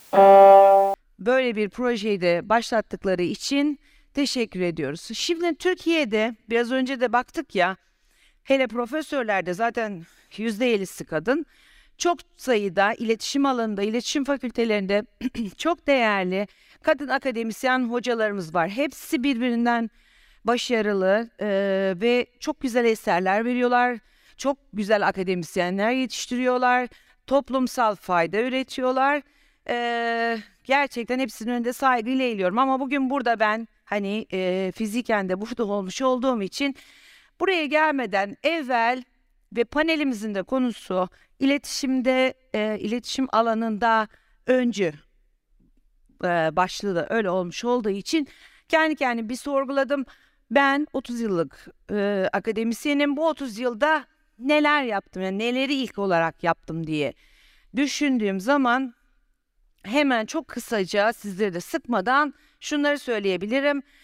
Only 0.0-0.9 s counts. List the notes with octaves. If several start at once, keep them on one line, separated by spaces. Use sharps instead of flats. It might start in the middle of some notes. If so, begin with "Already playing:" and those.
G3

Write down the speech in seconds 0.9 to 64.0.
böyle bir projeyi de başlattıkları için teşekkür ediyoruz. Şimdi Türkiye'de biraz önce de baktık ya hele profesörlerde zaten %50'si kadın. Çok sayıda iletişim alanında, iletişim fakültelerinde çok değerli kadın akademisyen hocalarımız var. Hepsi birbirinden başarılı e, ve çok güzel eserler veriyorlar. Çok güzel akademisyenler yetiştiriyorlar. Toplumsal fayda üretiyorlar. E, gerçekten hepsinin önünde saygıyla eğiliyorum. Ama bugün burada ben hani e, fiziken de burada olmuş olduğum için buraya gelmeden evvel ve panelimizin de konusu iletişimde, e, iletişim alanında öncü e, başlığı da öyle olmuş olduğu için kendi kendime bir sorguladım. Ben 30 yıllık e, akademisyenim. Bu 30 yılda neler yaptım? Yani neleri ilk olarak yaptım diye düşündüğüm zaman hemen çok kısaca sizleri de sıkmadan şunları söyleyebilirim.